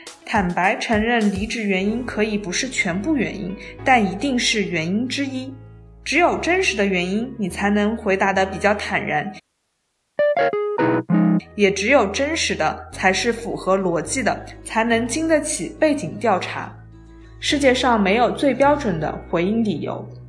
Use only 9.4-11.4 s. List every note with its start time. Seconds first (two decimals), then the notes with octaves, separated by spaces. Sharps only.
10.19 D5
10.37 A#4 C#5 F5
10.53 G#4
10.78 B1 D#4 E4 G#4 B4 A#5
11.10 F3 G#3 D#4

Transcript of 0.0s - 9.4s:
坦白承认离职原因可以不是全部原因，但一定是原因之一。只有真实的原因，你才能回答的比较坦然；